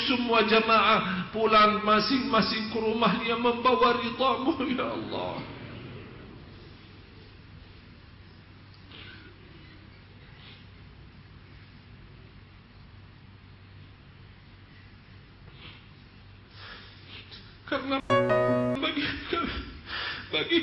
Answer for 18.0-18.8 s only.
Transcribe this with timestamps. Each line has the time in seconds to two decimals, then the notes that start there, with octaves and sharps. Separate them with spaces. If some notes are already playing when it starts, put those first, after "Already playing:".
18.10 B2 C#5
18.29 B3 D#5
18.48 B2